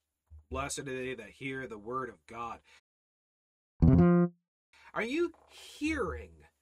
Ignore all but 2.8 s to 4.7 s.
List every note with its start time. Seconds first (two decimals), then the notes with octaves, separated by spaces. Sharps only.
3.82 E2
3.88 C3
3.93 F2
3.98 F3